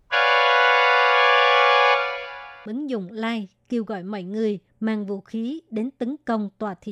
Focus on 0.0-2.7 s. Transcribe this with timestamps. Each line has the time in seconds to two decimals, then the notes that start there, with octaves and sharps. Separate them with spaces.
0.12 B4 C#5 D5 F5 F#5 G#5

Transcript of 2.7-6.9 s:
ứng dụng Like kêu gọi mọi người mang vũ khí đến tấn công tòa thị